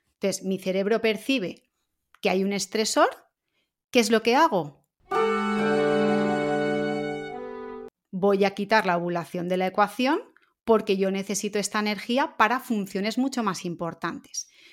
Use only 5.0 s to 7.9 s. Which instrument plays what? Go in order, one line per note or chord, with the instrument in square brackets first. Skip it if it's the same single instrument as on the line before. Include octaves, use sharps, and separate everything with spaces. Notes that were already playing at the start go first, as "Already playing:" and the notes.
[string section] G#3 F#4 [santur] G4 A4 [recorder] F#5
[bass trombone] D3 [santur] G5
[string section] B3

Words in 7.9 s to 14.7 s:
voy a quitar la ovulación de la ecuación porque yo necesito esta energía para funciones mucho más importantes.